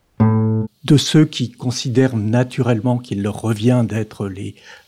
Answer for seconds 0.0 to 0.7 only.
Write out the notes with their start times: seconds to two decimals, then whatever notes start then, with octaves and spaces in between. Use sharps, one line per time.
0.20 A2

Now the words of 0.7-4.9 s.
de ceux qui considèrent naturellement qu'il leur revient d'être les